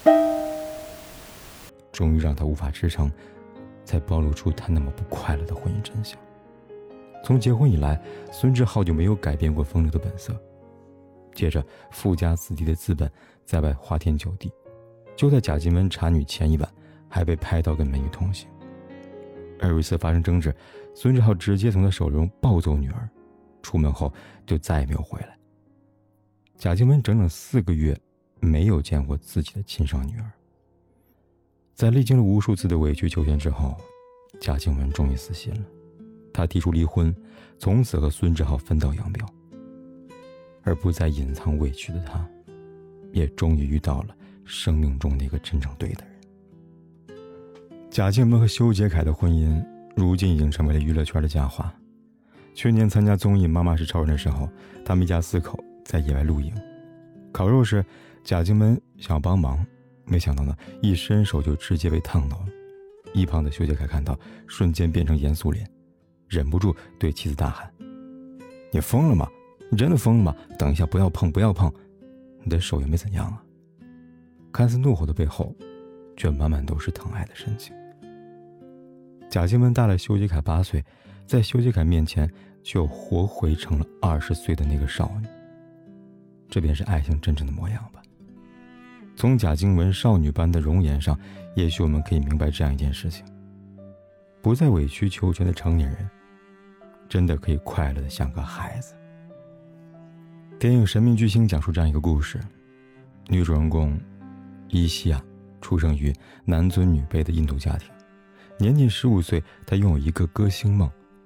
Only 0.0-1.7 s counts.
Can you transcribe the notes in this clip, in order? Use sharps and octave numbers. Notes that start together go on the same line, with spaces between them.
D#4 D#5 E5 G5